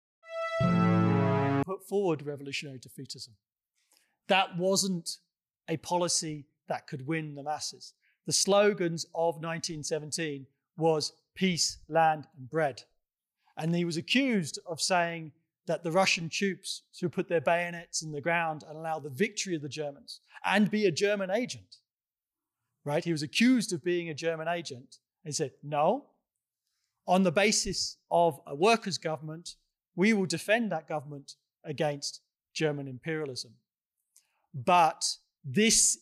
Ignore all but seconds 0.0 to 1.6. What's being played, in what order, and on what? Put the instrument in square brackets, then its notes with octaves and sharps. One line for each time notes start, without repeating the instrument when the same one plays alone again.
[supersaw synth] E5
[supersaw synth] A2 [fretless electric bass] C3 F3
[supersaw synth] C#3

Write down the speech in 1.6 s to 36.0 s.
put forward revolutionary defeatism. That wasn't a policy that could win the masses. The slogans of 1917 was peace, land, and bread. And he was accused of saying that the Russian troops should put their bayonets in the ground and allow the victory of the Germans and be a German agent right? He was accused of being a German agent. He said, no, on the basis of a workers' government, we will defend that government against German imperialism. But this